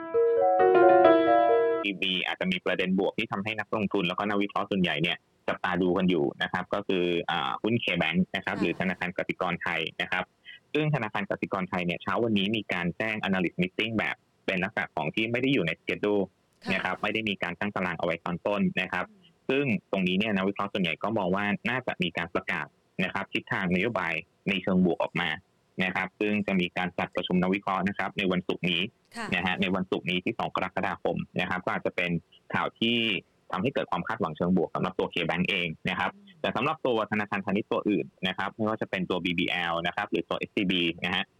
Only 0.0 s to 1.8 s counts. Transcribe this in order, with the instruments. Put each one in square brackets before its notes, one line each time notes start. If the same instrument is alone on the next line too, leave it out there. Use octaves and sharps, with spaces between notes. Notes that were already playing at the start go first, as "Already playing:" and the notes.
Already playing: [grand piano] E4
[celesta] A#4
C#5 F#5
[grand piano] F#4 [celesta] A#4
[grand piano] F4
[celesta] C#5 F#5
[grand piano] F4
[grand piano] E4 [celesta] A#4
[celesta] D5 F5
A#4